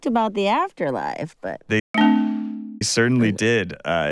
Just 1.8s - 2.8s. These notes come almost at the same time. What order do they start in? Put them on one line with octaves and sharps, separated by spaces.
A3 D4 C4